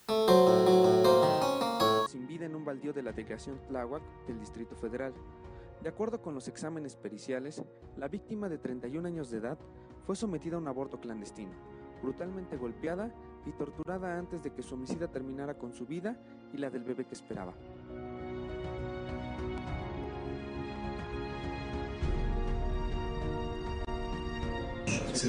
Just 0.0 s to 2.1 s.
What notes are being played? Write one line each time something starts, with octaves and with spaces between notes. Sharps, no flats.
A3
F#3 C5
A2
F#3
A2
A#3 C5
D#3
C#4
A#3
A2 C#5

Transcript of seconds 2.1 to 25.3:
sin vida en un baldío de la delegación Tláhuac del Distrito Federal. De acuerdo con los exámenes periciales, la víctima de 31 años de edad fue sometida a un aborto clandestino, brutalmente golpeada y torturada antes de que su homicida terminara con su vida y la del bebé que esperaba. Se